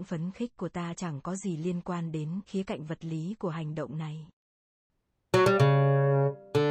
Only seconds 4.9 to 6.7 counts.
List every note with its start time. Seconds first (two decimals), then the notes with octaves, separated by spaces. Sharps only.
5.34 F#3
5.46 G3
5.60 C#3
6.55 D3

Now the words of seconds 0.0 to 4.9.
phấn khích của ta chẳng có gì liên quan đến khía cạnh vật lý của hành động này